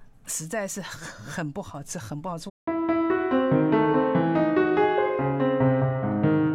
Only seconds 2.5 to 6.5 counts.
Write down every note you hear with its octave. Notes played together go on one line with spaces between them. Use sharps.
E4
E4
F#4
C4
D#3
A3
C4
E3
D#4
F#4
G#4
C5
C#3
C4
C3
C3
G#2
D#3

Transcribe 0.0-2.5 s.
实在是很不好吃，很不好吃。